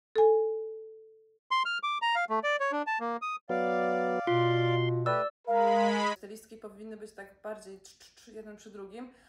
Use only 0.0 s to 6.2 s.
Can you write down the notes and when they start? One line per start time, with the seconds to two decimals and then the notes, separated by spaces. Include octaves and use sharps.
0.16 A4 G#5
1.51 C6
1.65 F6
1.83 D6
2.02 A#5
2.15 F5
2.30 A3
2.43 D5
2.60 C#5
2.72 D4
2.87 A5
3.00 A#3
3.22 D#6
3.49 F#3 B3 D5 F5
4.27 B2 F4 C6
5.06 A3 G4 B4 D5 E6
5.48 G#3 A#4 F5 B5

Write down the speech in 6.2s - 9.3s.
Te listki powinny być tak bardziej jeden przy drugim,